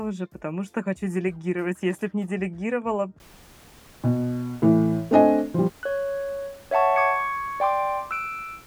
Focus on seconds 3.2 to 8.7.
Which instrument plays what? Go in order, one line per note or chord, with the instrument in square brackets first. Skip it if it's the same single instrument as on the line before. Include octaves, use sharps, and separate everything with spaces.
[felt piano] B2
A2 E3
A3 C4 D4 D#5 G#5
F3 G3
[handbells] C#5 F#6
C#5 E5 F#5 A5 C#6
C#6 D6 G#6 C#7
D5 G5 C6 D6
E6 F#6 D7